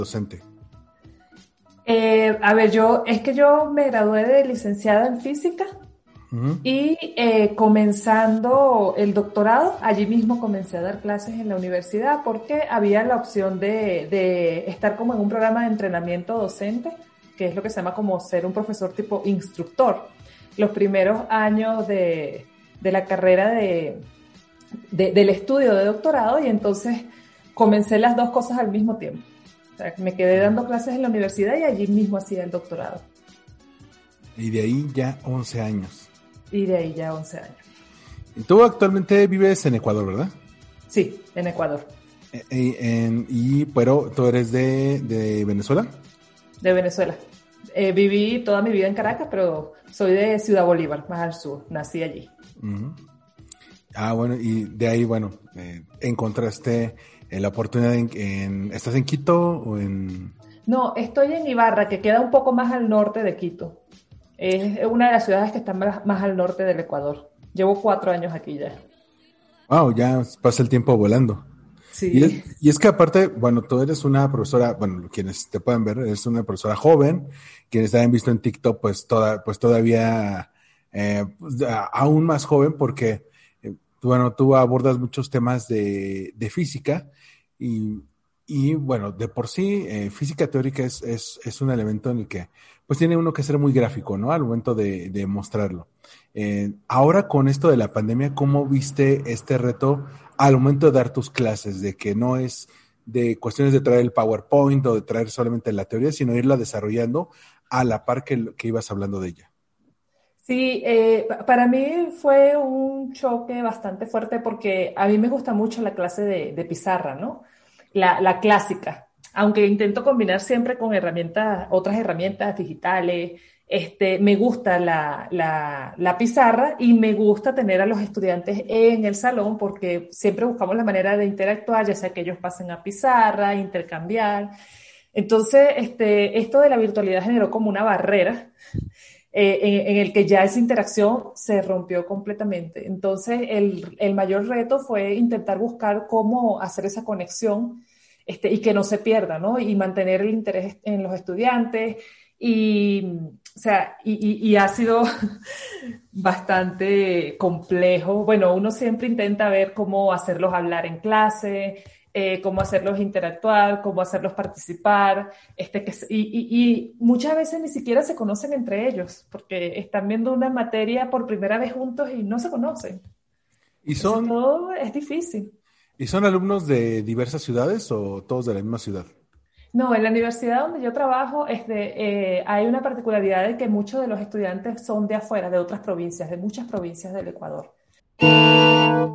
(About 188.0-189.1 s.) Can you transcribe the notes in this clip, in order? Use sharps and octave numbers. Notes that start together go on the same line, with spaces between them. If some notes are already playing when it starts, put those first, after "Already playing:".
D#3 A3 A#3 B4 F7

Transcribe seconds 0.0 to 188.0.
docente? Eh, a ver, yo, es que yo me gradué de licenciada en física y eh, comenzando el doctorado, allí mismo comencé a dar clases en la universidad porque había la opción de, de, estar como en un programa de entrenamiento docente, que es lo que se llama como ser un profesor tipo instructor. Los primeros años de, de la carrera de, del estudio de doctorado y entonces comencé las dos cosas al mismo tiempo. O sea, me quedé dando clases en la universidad y allí mismo hacía el doctorado. Y de ahí ya 11 años y de ahí ya 11 años. ¿Y tú actualmente vives en Ecuador, verdad? Sí, en Ecuador. Eh, eh, en, y, pero tú eres de, de Venezuela? De Venezuela. Eh, viví toda mi vida en Caracas, pero soy de Ciudad Bolívar, más al sur. Nací allí. Uh -huh. Ah, bueno, y de ahí, bueno, eh, encontraste la oportunidad en, en, ¿Estás en Quito o en...? No, estoy en Ibarra, que queda un poco más al norte de Quito. Es una de las ciudades que están más, más al norte del Ecuador. Llevo cuatro años aquí ya. Wow, ya pasa el tiempo volando. Sí. Y es, y es, que aparte, bueno, tú eres una profesora, bueno, quienes te pueden ver, eres una profesora joven, quienes te han visto en TikTok, pues, toda, pues todavía eh, pues, aún más joven porque, eh, bueno, tú abordas muchos temas de, de física y, y bueno, de por sí, eh, física teórica es, es, es, un elemento en el que pues tiene uno que ser muy gráfico, ¿no? Al momento de, de mostrarlo. Eh, ahora con esto de la pandemia, ¿cómo viste este reto al momento de dar tus clases? De que no es de cuestiones de traer el PowerPoint o de traer solamente la teoría, sino irla desarrollando a la par que, que ibas hablando de ella. Sí, eh, para mí fue un choque bastante fuerte porque a mí me gusta mucho la clase de, de pizarra, ¿no? La, la, clásica, aunque intento combinar siempre con herramientas, otras herramientas digitales. Este, me gusta la, la, la, pizarra y me gusta tener a los estudiantes en el salón porque siempre buscamos la manera de interactuar, ya sea que ellos pasen a pizarra, intercambiar. Entonces, este, esto de la virtualidad generó como una barrera eh, en, el que ya esa interacción se rompió completamente. Entonces, el, el, mayor reto fue intentar buscar cómo hacer esa conexión este, y que no se pierda, ¿no? Y mantener el interés en los estudiantes. Y, o sea, y ha sido bastante complejo. Bueno, uno siempre intenta ver cómo hacerlos hablar en clase, eh, cómo hacerlos interactuar, cómo hacerlos participar, este, que, y, y, y, muchas veces ni siquiera se conocen entre ellos, porque están viendo una materia por primera vez juntos y no se conocen. Y son... todo es difícil. ¿Y son alumnos de diversas ciudades o todos de la misma ciudad? No, en la universidad donde yo trabajo es de, eh, hay una particularidad de que muchos de los estudiantes son de afuera, de otras provincias, de muchas provincias del Ecuador.